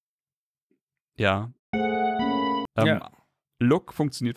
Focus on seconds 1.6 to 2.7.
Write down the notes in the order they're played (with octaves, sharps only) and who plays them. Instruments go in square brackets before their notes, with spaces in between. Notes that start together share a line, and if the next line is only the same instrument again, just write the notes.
[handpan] A3 G#4 C5 [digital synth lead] F#5
[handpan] A#3 C#4 [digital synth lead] B5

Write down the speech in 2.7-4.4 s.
Ähm, Ja. Look funktioniert